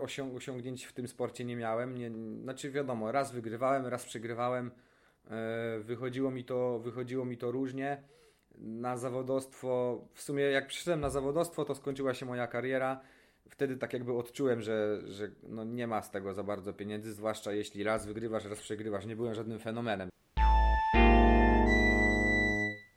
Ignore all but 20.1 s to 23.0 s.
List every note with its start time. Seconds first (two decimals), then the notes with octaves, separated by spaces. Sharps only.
20.37 A1 A5
20.94 A1 G#2 A#3 F4 G4
21.66 B6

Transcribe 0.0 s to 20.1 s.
osiąg osiągnięć w tym sporcie nie miałem. Nie, znaczy wiadomo, raz wygrywałem, raz przegrywałem. E, wychodziło mi to, wychodziło mi to różnie. Na zawodostwo, w sumie jak przyszedłem na zawodostwo, to skończyła się moja kariera. Wtedy tak jakby odczułem, że, że no nie ma z tego za bardzo pieniędzy, zwłaszcza jeśli raz wygrywasz, raz przegrywasz. Nie byłem żadnym fenomenem,